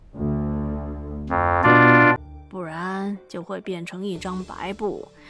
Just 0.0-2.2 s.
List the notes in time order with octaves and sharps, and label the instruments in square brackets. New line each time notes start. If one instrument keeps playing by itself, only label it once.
[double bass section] D2
[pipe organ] F2
[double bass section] B2 [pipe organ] D4 F4 D5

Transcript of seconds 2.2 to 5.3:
不然就会变成一张白布，